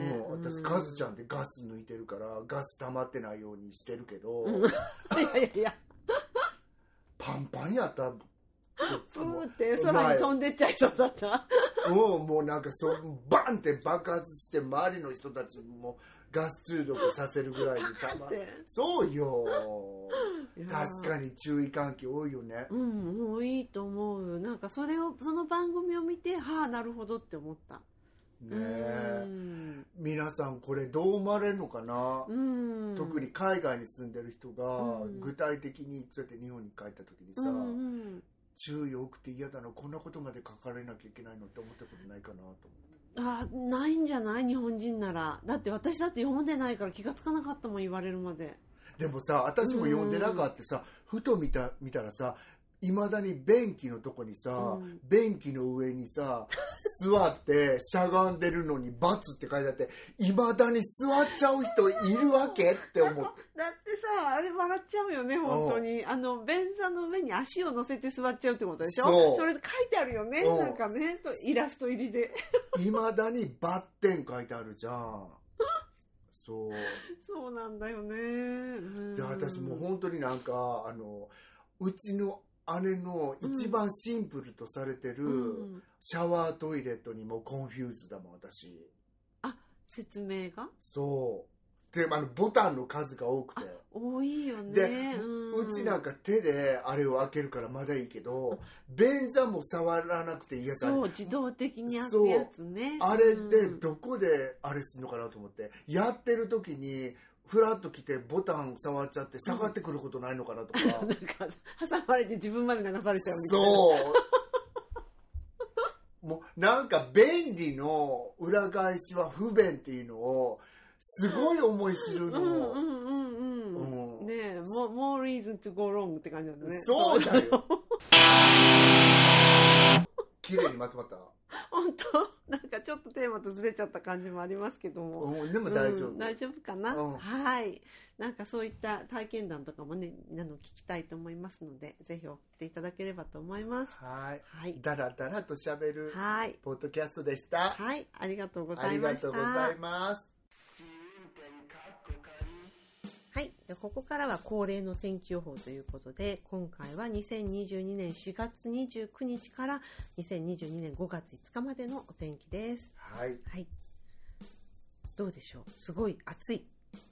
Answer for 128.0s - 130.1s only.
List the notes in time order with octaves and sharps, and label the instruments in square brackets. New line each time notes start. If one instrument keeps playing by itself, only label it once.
[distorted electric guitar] C3 E3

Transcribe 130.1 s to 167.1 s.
綺麗にまとまった。本当？なんかちょっとテーマとずれちゃった感じもありますけども。うん、でも大丈夫。うん大丈夫かな、うんはい。なんかそういった体験談とかもね、あの、聞きたいと思いますので、ぜひ送っていただければと思います。はい。はいだらだらと喋る、はい。ポッドキャストでした。はい。ありがとうごありがざいました。とうございます。はい。でここからは恒例の天気予報ということで、今回は2022年4月29日から 2022年5月5日までのお天気です。はい。はい。どうでしょう？すごい暑い。